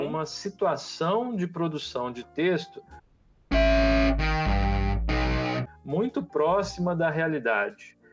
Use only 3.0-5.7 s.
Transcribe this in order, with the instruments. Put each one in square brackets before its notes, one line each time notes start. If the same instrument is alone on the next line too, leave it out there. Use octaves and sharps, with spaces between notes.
[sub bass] G#1 [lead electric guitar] C#4 E5
[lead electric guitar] D#3
[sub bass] A1 [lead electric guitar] G2
[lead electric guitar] B1 D#4